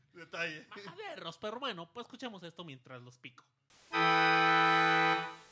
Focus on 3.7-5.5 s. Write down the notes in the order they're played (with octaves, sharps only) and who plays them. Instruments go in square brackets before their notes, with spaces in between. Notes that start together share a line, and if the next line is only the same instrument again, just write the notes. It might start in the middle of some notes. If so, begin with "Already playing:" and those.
[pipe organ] E3 A4 B4 G5 D#6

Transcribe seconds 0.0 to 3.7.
Detalle. Majaderos, pero bueno, pues escuchemos esto mientras los pico.